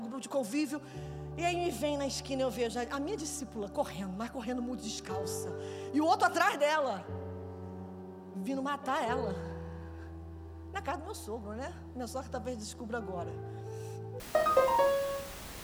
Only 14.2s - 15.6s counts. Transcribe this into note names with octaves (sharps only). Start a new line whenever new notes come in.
D#5
D#6
C5
A#5
C#5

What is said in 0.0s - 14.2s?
grupo de convívio. E aí me vem na esquina eu vejo a minha discípula correndo, mas correndo muito descalça. E o outro atrás dela, vindo matar ela. Na casa do meu sogro, né? Minha sogra talvez descubra agora.